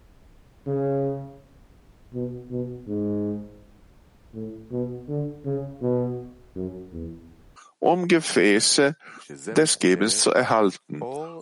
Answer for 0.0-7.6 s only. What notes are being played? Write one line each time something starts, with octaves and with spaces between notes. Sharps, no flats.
C#3
B2
B2
G#2
A2
B2
D3
C#3
B2
F#2
E2